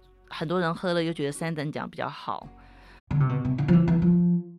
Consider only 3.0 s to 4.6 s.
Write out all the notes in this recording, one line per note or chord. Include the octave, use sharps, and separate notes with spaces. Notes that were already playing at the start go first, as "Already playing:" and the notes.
D3
C3
B2
C3
D3
F3
E3
E3
F3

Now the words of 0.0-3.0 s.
很多人喝了又觉得三等奖比较好。